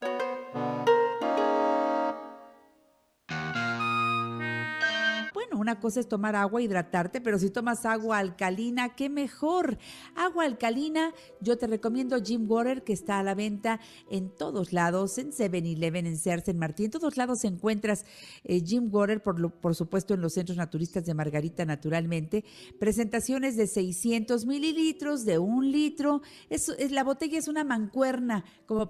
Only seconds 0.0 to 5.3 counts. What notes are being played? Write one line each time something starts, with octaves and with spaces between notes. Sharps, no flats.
B3 F#4 C#5
C5
B2 D3 B3
A#4 C5
A#3 C#4 D#4 F4
G#4
D#2 F#5
A#2 F5
D#6
D#4
A3 E5 G6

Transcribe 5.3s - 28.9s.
bueno, una cosa es tomar agua, hidratarte, pero si tomas agua alcalina, qué mejor. Agua alcalina, yo te recomiendo Jim Water, que está a la venta en todos lados, en 7-Eleven, en Sears, en Martín, en todos lados encuentras eh, Jim Water, por, por supuesto en los centros naturistas de Margarita, naturalmente. Presentaciones de 600 mililitros, de un litro. Es- la botella es una mancuerna como